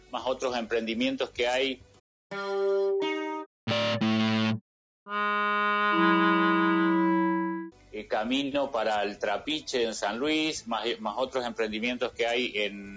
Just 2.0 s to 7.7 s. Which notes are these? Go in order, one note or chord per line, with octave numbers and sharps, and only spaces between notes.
G3
D#4
A2 D5
A2
G#3
F#3 E4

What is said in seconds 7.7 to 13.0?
eh, camino para el Trapiche en San Luis, más, más otros emprendimientos que hay en